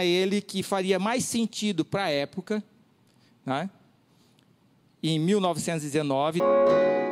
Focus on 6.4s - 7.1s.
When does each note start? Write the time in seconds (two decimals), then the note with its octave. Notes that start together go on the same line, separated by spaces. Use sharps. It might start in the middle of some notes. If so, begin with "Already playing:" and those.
Already playing: G#3 B3 C#4 F4 G#4
6.66 G#3 D#4 F#4 B4